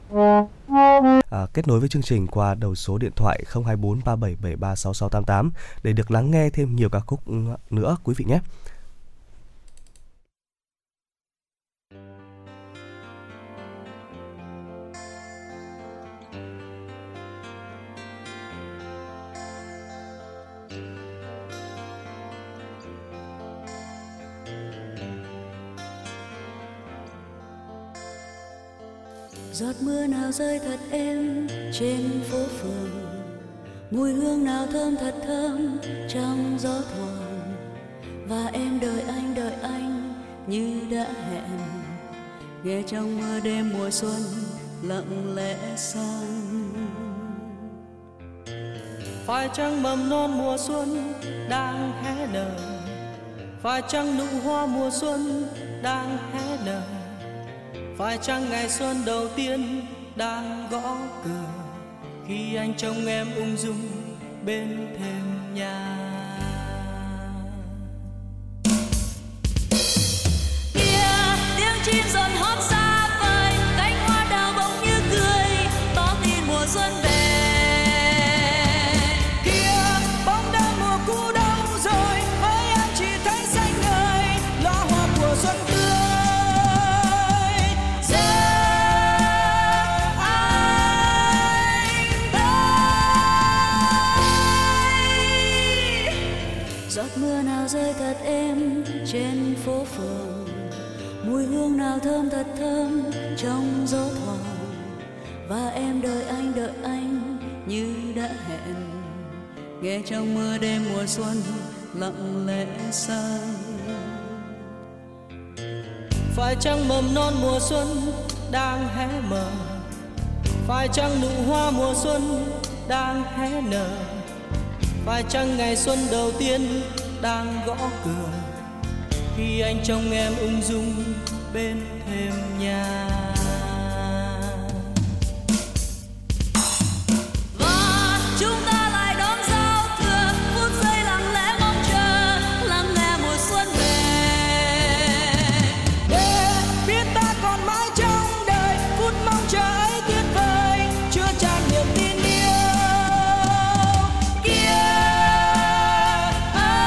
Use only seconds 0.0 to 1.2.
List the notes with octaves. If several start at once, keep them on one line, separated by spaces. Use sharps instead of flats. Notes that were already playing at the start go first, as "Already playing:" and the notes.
G#3
C#4
C4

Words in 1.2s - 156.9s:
uh, kết nối với chương trình qua đầu số điện thoại 024 3773 6688 để được lắng nghe thêm nhiều ca khúc nữa quý vị nhé. Giọt mưa nào rơi thật êm trên phố phường. Mùi hương nào thơm thật thơm trong gió thoảng và em đợi anh đợi anh như đã hẹn. Nghe trong mưa đêm mùa xuân lặng lẽ sang. Phải chăng mầm non mùa xuân đang hé nở? Phải chăng nụ hoa mùa xuân đang hé nở? Phải chăng ngày xuân đầu tiên đang gõ cửa khi anh trông em ung dung bên thềm nhà? Kia tiếng chim dần hót xa thật thơm trong gió thoảng. Và em đợi anh đợi anh như đã hẹn. Nghe trong mưa đêm mùa xuân lặng lẽ sang. Phải chăng mầm non mùa xuân đang hé mở? Phải chăng nụ hoa mùa xuân đang hé nở? Phải chăng ngày xuân đầu tiên đang gõ cửa? Khi anh trông em ung dung bên thêm nhà